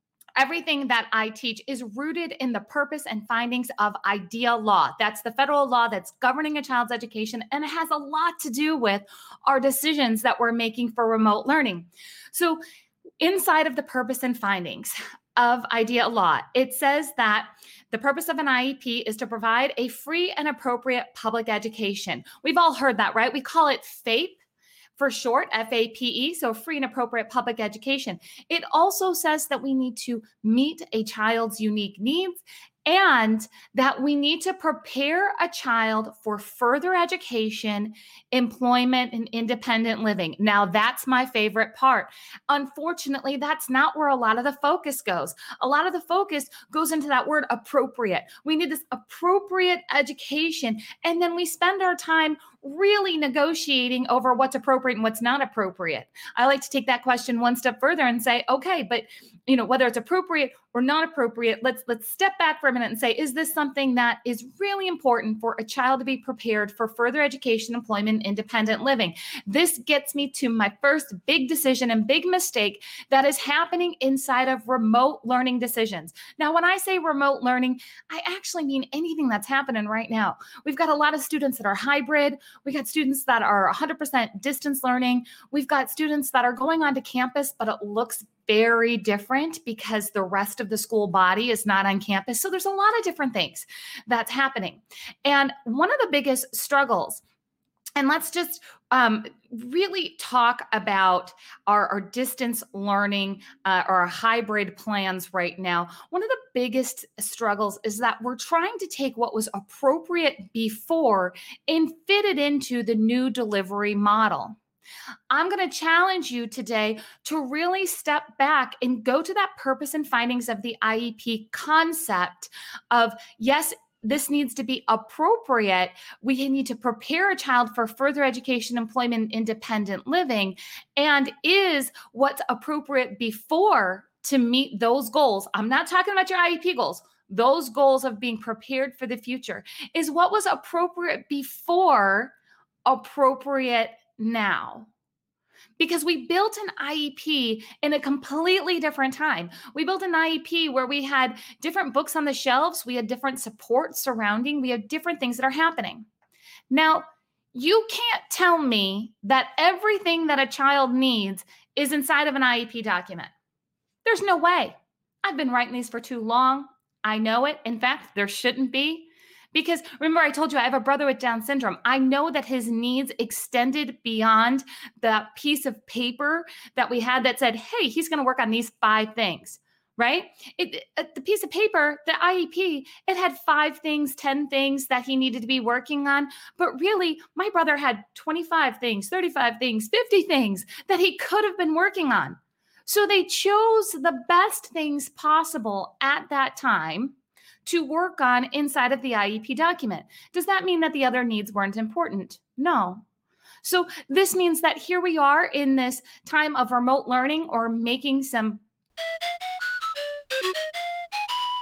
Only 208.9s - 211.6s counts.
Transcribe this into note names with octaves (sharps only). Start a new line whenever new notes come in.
E5
F5
F#5
F#6
E6
D5
C5
F#4
D#5
F5
G#5
B5